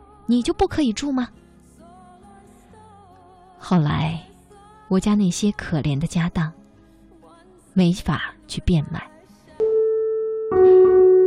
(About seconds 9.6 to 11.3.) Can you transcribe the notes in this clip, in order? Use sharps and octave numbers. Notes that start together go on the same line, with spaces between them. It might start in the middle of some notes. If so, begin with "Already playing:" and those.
Already playing: A4
F#4
F#4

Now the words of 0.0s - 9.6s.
你就不可以住吗？”后来，我家那些可怜的家当没法去变卖。